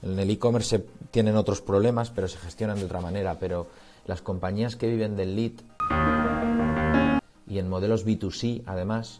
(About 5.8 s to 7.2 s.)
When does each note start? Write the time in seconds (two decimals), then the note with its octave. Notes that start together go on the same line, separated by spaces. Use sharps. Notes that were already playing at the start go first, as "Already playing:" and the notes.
Already playing: D#6
5.90 D#2
6.06 D#3
6.25 A#3
6.42 A#3
6.59 D#2
6.76 D#2
6.94 C#4